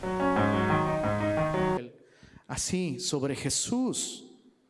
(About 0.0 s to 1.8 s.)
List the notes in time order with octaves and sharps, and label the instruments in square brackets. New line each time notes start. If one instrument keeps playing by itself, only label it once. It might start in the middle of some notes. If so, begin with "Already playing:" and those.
[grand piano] F#3
C#4
G#2
F#3
D#3
D#4
G#2
D#4
D#3
F#3